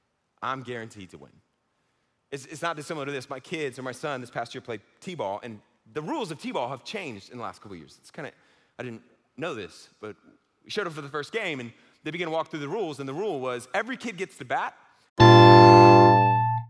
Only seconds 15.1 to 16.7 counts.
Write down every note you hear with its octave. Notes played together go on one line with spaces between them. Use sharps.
G2 A#2 F4 A5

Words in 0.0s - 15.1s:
I'm guaranteed to win. It's, it's not dissimilar to this. My kids or my son this past year played T ball, and the rules of T ball have changed in the last couple years. It's kind of, I didn't know this, but we showed up for the first game, and they began to walk through the rules, and the rule was every kid gets to bat,